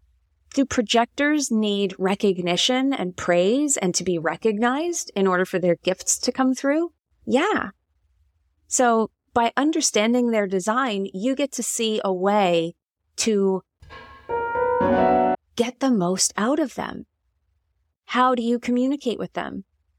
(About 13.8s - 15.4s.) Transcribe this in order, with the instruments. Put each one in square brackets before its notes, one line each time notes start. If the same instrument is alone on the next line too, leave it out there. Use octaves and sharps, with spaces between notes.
[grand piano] A#4
B4
[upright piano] F#3 B3 D4 [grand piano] C#5
[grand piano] F#5
E5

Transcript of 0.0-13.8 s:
Do projectors need recognition and praise and to be recognized in order for their gifts to come through? Yeah. So by understanding their design, you get to see a way to